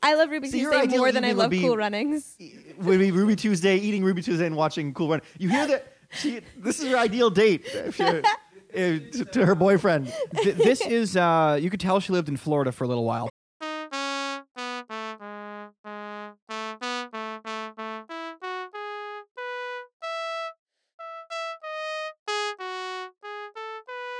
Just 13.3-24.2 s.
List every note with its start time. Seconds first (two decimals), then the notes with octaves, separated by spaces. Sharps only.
13.61 D#4
13.93 C#4
14.57 B3
14.90 A3
15.21 G#3
15.85 G#3
16.50 A3
16.82 B3
17.13 A3
17.45 A3
17.78 A3
18.10 E4
18.42 F#4
18.74 G#4
19.38 B4
20.03 E5
21.00 E5
21.31 E5
21.63 D#5
22.28 G#4
22.60 F#4
23.24 G#4
23.56 A4
23.88 B4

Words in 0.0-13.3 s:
I love Ruby So your Tuesday ideal more than I evening would love be- Cool Runnings. would be Ruby Tuesday, eating Ruby Tuesday and watching Cool Run. You hear that? She, this is her ideal date if you're- uh, to, to her boyfriend. Th- this is uh you could tell she lived in Florida for a little while